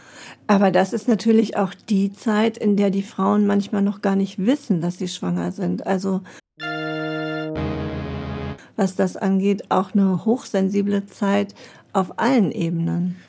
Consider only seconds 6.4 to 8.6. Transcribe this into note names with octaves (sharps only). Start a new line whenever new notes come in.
D#3 F5 F6 A6
E2 C#3 G#3